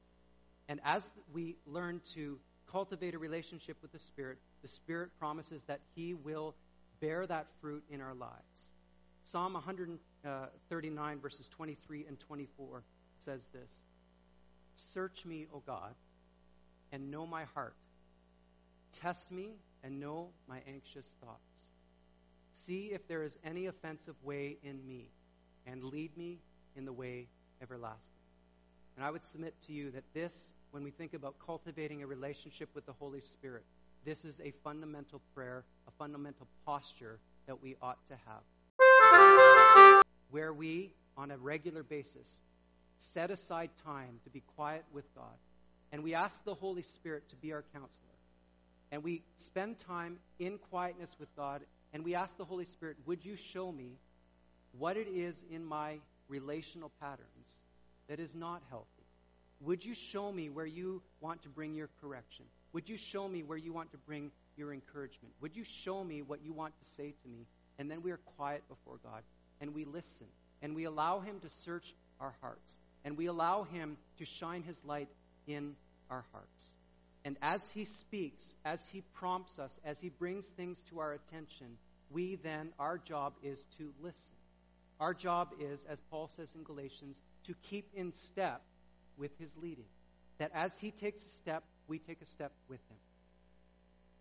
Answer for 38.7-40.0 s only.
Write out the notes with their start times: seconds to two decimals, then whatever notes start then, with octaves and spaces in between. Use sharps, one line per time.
38.80 C5
39.00 A4
39.12 F4
39.18 G4
39.38 C5
39.56 A4
39.75 G4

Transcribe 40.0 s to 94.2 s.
where we, on a regular basis, set aside time to be quiet with God, and we ask the Holy Spirit to be our counselor. And we spend time in quietness with God, and we ask the Holy Spirit, Would you show me what it is in my relational patterns that is not healthy? Would you show me where you want to bring your correction? Would you show me where you want to bring your encouragement? Would you show me what you want to say to me? And then we are quiet before God and we listen and we allow Him to search our hearts and we allow Him to shine His light in our hearts. And as He speaks, as He prompts us, as He brings things to our attention, we then, our job is to listen. Our job is, as Paul says in Galatians, to keep in step with His leading. That as He takes a step, we take a step with Him.